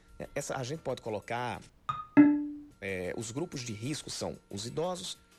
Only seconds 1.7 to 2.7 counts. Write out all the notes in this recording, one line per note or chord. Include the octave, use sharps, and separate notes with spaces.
D#6
D4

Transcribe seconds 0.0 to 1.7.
É, essa, a gente pode colocar.